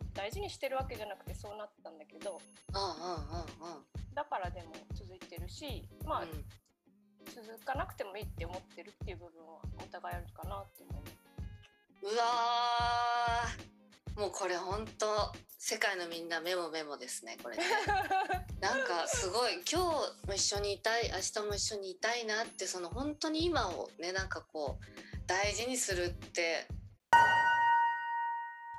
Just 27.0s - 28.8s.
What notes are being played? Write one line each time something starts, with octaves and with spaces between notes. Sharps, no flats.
A#5 F#6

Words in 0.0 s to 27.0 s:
大事にしてるわけじゃなくてそうなったんだけどだからでも続いてるしまあ、うん。続かなくてもいいって思ってるっていう部分はお互いあるかなって思います。うわー。もうこれ本当世界のみんなメモメモですねこれね。なんかすごい今日も一緒にいたい明日も一緒にいたいなってその本当に今をねなんかこう大事にするって